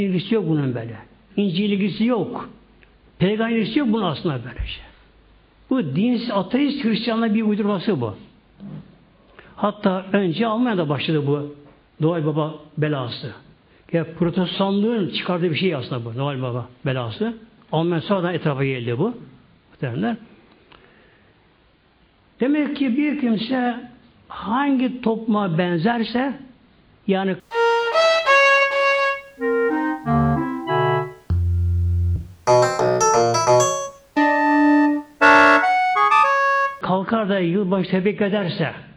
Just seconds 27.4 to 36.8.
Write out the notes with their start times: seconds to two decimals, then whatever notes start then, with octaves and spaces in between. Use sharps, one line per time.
27.53 A#4
27.93 E5
28.27 C#5
28.73 C#5
29.40 C4 A#4
29.70 C4 D#4
30.06 D#2 D3 A#3
30.36 C4 E4
30.67 B2 D3 F#4 E5 G#5 B5
31.30 F2
32.47 B2
32.62 C4
32.79 B1
33.01 A4
33.14 A#2
33.34 E4
33.47 B2
33.60 C#5
34.17 D4 D#5 A5
35.21 D4 A#4 C#5 E5 A5
35.63 F#5
35.96 G#4 C#6
36.11 A5 D6 D#6
36.24 C#5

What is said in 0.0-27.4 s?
ilgisi yok bunun böyle. İncil ilgisi yok. Peygamber ilgisi yok bunun aslında böyle şey. Bu dinsiz ateist Hristiyanlığa bir uydurması bu. Hatta önce Almanya'da başladı bu Noel Baba belası. Ya protestanlığın çıkardığı bir şey aslında bu Noel Baba belası. Almanya sonradan etrafa geldi bu. Muhtemelenler. Demek ki bir kimse hangi topluma benzerse yani